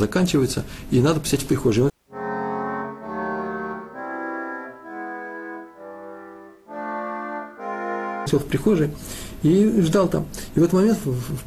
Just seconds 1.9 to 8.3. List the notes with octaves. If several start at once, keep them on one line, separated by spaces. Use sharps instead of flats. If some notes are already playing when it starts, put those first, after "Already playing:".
F#2 C#3 F#3 A3 C4
D#2 D#3 F#3 A3
B2 G3 C4 E4
G#3 B3 E4
G2 E3 G3
F3 A3 D4
G#3 C4 F4 A#4